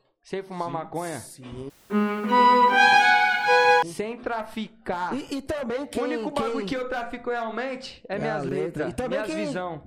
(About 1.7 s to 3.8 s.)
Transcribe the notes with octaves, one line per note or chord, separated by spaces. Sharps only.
G#3
B3 B5
G5 G#5
F#5
B4 G#5